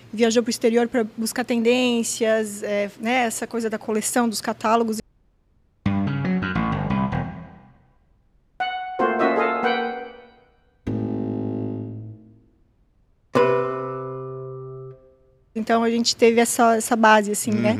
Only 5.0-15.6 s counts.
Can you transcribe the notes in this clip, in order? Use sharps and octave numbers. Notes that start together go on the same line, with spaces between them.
G2
C#3
F#3
F#2
A1
G1
C2
E1
F#5
A3 A#3 C4 F4 F#4 C5
A#3 C#4 F4 F#4 D#5 E5
G#4 A4 D#5 F5
A#3 B4 F#5 G5
G#1 A2
C3 B4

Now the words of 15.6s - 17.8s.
Então a gente teve essa, essa base, assim, né?